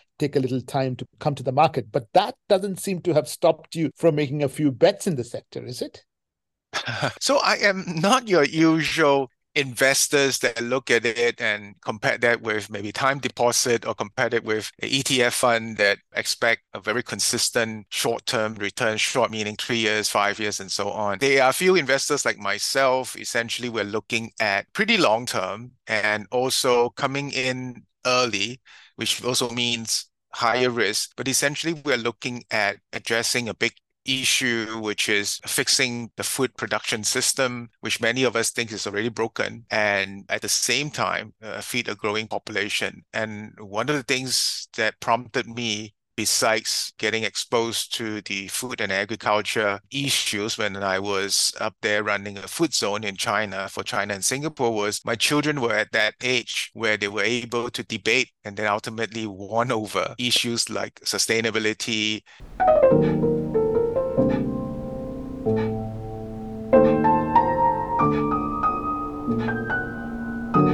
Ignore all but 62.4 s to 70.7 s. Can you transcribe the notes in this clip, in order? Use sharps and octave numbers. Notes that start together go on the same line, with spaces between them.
F#5
D#5
D5
C5
D#2 D#3 F#3 A3 A#4
A#4
A4
A#4
C5
D2 C3 G3 A#3 C5
A2 A3
D#2 D#3 A3 C5
A5
A#5
D2 D3 A3 D6
D#6
D#6
A#2 A3
G6
F#6
D3 F#3 A#3 D#6